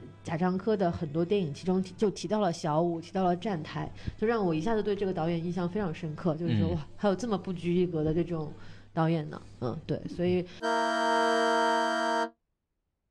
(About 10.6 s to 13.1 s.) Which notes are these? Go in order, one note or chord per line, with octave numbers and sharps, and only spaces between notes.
A#3 E4 A#4 G6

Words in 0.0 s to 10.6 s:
贾樟柯的很多电影，其中提就提到了小五，提到了站台，就让我一下子对这个导演印象非常深刻，就是说、嗯哇，还有这么不拘一格的这种。导演呢，嗯，对，所以